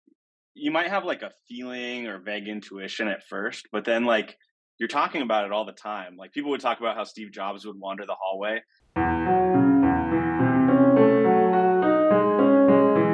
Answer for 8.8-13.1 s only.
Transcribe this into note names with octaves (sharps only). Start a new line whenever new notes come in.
E2
F#3
C#3
E2
E3
C3
C#4
A3
F#3
F#4
D#4
G#3
C#4
G#3
E3